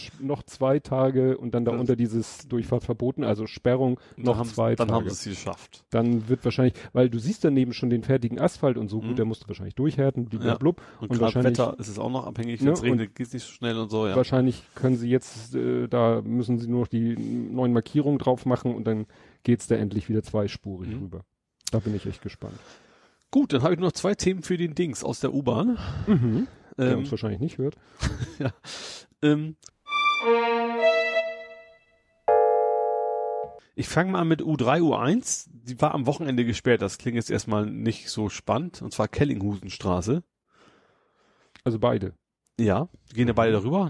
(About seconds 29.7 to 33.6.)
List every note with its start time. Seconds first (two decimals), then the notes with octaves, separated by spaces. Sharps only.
29.89 D6
30.24 A#3
30.79 E5
32.28 A4 B4 D5 F5 G#5